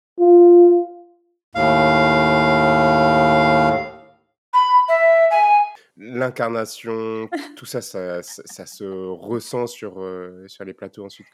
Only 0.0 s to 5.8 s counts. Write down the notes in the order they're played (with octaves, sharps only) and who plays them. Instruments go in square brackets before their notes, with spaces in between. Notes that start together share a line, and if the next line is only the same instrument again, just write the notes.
[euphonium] F4
[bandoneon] D#2 A2 F5
[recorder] B5
E5
G#5